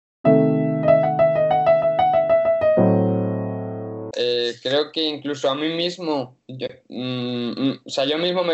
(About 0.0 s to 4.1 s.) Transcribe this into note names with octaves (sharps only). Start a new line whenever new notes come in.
C3 D#3 A3 E5
D#5
E5
F#5
E5
D#5
F#5
E5
E5
F#5
E5
E5
E5
D#5
A2 F#3 C4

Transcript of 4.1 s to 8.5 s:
Eh, creo que incluso a mí mismo, yo, mm, mm, o sea, yo mismo me